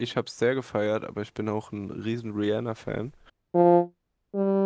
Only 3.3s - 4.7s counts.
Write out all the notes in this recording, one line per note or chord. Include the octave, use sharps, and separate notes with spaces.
F3
G3